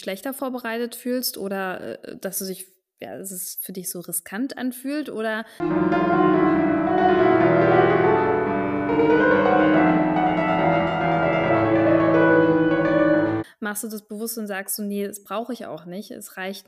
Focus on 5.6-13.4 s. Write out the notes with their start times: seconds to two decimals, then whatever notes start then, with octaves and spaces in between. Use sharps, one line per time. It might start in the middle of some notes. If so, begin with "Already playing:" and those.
Already playing: D#3 E3 F4
5.70 F#2
5.92 F#2 F4
6.02 F4
6.13 D#3 F#4
6.23 F4
6.34 G2 E4
6.55 G2
6.77 G2
6.87 F#4
6.98 G2 F#4
7.08 F4
7.19 B2 E4
7.40 E2 F4
7.61 B2 G4
7.71 F#4
7.76 G4
7.83 B2
7.90 G#4
8.04 G2 A4
8.25 G2
8.46 G2
8.67 D3
8.89 D#3 A#4
8.99 A#4
9.10 G2 B4
9.20 C5
9.31 G2 C#5
9.45 F#5
9.53 D#3
9.60 F5
9.74 F2 E5
9.95 F2
10.16 F2 F#5
10.26 F5
10.37 F2 E5
10.48 F5
10.59 E2 F#5
10.73 F5
10.80 E2
10.87 F5
11.01 E2 F5
11.12 F5
11.22 C#3 E5
11.33 F5
11.43 A2 E5
11.54 C#5
11.64 E3 C#5
11.76 D5
11.86 E3 D#5
12.00 C#5
12.07 E3
12.14 B4
12.28 D#3
12.50 D#3
12.71 D#3 C#5
12.85 D5
12.92 D#3
12.99 D5
13.13 A2